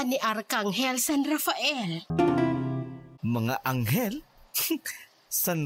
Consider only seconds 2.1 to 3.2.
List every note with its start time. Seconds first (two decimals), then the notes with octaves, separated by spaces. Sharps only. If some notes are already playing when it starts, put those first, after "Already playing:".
Already playing: E2
2.19 D4 F4
2.28 C3
2.38 E4